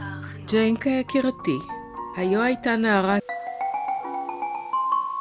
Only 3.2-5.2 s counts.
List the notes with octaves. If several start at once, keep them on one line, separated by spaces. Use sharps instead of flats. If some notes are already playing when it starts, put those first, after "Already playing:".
Already playing: B4
F5
F#5
G5
G#5
G5
C#4 F4 G#4 B4
G5
A5
G#5
A5
C6
C#6